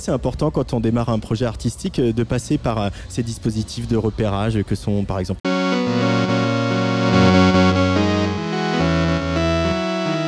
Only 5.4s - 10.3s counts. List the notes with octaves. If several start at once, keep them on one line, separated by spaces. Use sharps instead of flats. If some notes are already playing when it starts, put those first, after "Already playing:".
F#3 C#4
B3
A#2
C#4
A#2 C#4
F#3
F#2 C#4
C#4
F#2 C#4
C#4
G#3 D#4
E3
F#4
B3
E2 C#4
C#4
E2
E4
F#3
D#3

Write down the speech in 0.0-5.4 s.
c'est important quand on démarre un projet artistique euh, de passer par euh, ces dispositifs de repérage que sont par exemple